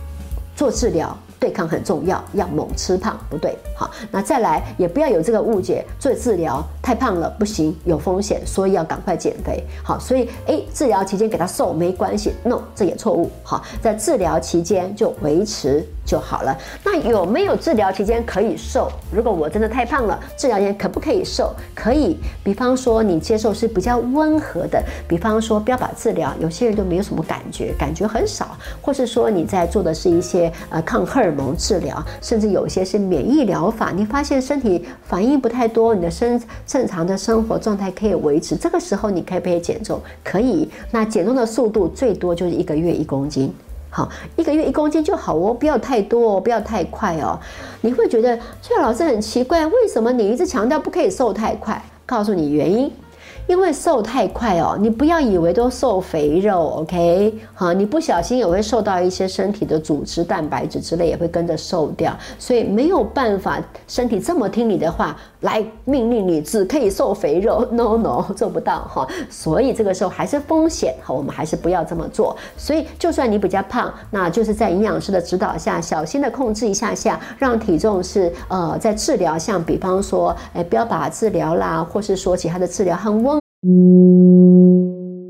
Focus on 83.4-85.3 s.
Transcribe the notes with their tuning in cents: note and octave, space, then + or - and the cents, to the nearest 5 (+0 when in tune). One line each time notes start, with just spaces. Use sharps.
F#3 -35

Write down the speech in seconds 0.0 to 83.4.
做治疗。对抗很重要，要猛吃胖不对，好，那再来也不要有这个误解，做治疗太胖了不行，有风险，所以要赶快减肥，好，所以诶，治疗期间给他瘦没关系，no，这也错误，好，在治疗期间就维持。就好了。那有没有治疗期间可以瘦？如果我真的太胖了，治疗间可不可以瘦？可以。比方说你接受是比较温和的，比方说标靶治疗，有些人都没有什么感觉，感觉很少。或是说你在做的是一些呃抗荷尔蒙治疗，甚至有些是免疫疗法，你发现身体反应不太多，你的生正常的生活状态可以维持。这个时候你可以不可以减重？可以。那减重的速度最多就是一个月一公斤。好，一个月一公斤就好哦，不要太多哦，不要太快哦。你会觉得崔老师很奇怪，为什么你一直强调不可以瘦太快？告诉你原因。因为瘦太快哦，你不要以为都瘦肥肉，OK？好，你不小心也会受到一些身体的组织、蛋白质之类也会跟着瘦掉，所以没有办法，身体这么听你的话来命令你只可以瘦肥肉， No No，做不到哈。所以这个时候还是风险，好，我们还是不要这么做。所以就算你比较胖，那就是在营养师的指导下，小心的控制一下下，让体重是呃在治疗，像比方说，哎，标靶治疗啦，或是说其他的治疗很温。